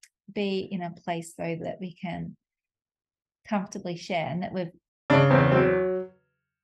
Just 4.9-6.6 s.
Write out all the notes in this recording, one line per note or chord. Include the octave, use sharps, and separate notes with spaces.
C#3 D4
E2 C4
F#3 C4